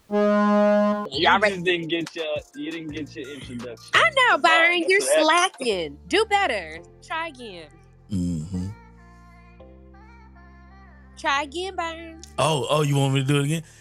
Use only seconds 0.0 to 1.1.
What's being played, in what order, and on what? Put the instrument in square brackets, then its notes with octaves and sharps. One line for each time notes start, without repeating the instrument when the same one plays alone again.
[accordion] G#3